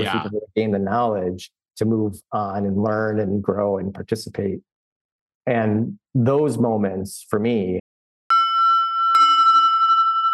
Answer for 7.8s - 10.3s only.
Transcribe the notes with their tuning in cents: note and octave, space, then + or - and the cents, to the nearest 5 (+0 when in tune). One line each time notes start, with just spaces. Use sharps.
E6 +35
E6 +20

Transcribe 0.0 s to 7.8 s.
yeah. for people to gain the knowledge to move on and learn and grow and participate and those moments for me